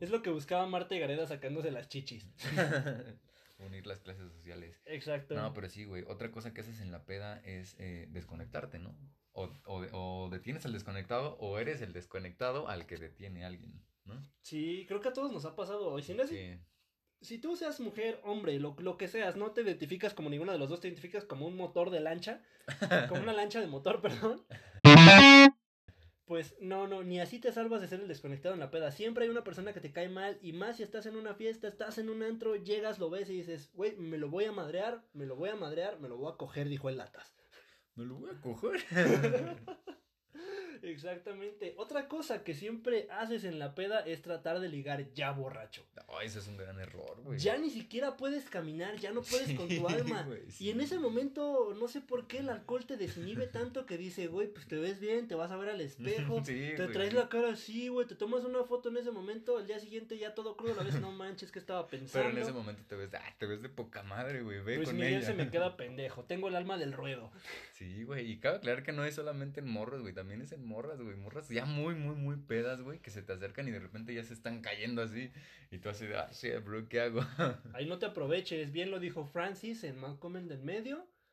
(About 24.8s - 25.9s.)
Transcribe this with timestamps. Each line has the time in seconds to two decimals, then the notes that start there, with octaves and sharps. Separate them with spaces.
24.85 D3
24.96 E3
25.07 G3
25.18 C#4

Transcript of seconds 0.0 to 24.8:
Es lo que buscaba Marte Gareda sacándose las chichis. Unir las clases sociales. Exacto. No, pero sí, güey. Otra cosa que haces en la peda es eh, desconectarte, ¿no? O, o, o detienes al desconectado o eres el desconectado al que detiene a alguien, ¿no? Sí, creo que a todos nos ha pasado. Y si, no es- Sí. Si tú seas mujer, hombre, lo, lo que seas, no te identificas como ninguno de los dos, te identificas como un motor de lancha, como una lancha de motor, perdón.